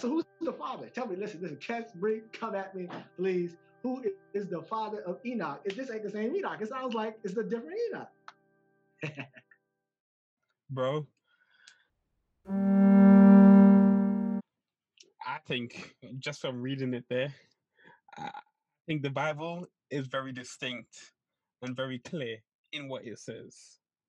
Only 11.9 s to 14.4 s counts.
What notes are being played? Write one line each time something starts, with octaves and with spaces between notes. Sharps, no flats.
G3 A#3